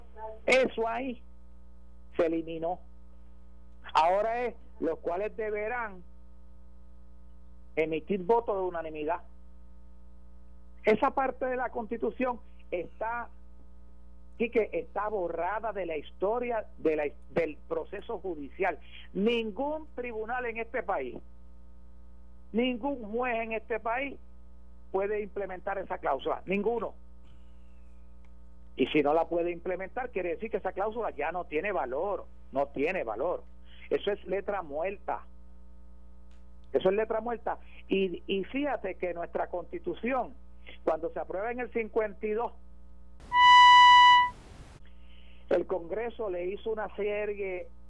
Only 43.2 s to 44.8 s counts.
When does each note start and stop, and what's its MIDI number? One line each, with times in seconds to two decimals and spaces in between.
43.34 44.26 83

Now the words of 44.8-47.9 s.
el Congreso le hizo una serie